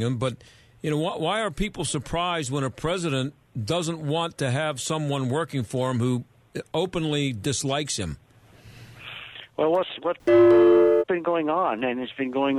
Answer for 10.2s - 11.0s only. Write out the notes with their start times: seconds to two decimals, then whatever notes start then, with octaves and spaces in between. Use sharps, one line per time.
10.27 F4 D5
10.51 A4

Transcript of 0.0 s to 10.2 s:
them. But you know, wh- why are people surprised when a president doesn't want to have someone working for him who openly dislikes him? Well, what's what's